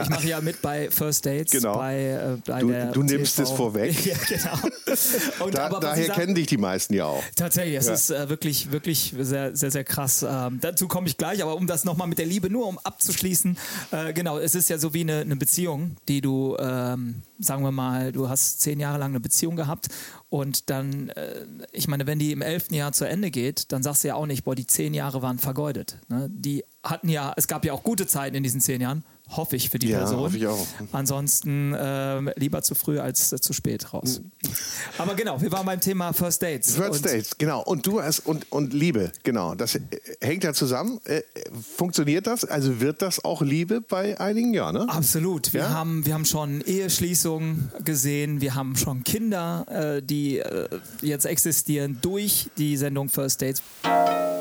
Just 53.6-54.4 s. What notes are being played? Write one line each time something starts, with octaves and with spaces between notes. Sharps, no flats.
F3 A#3 C#4 D#4 E5
A4 D#5